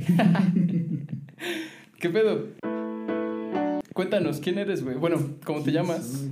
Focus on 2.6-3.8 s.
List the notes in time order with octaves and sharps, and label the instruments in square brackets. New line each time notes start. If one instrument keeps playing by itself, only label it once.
[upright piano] A3 E4 B4
A3 E4 B4
F#3 D4 F#4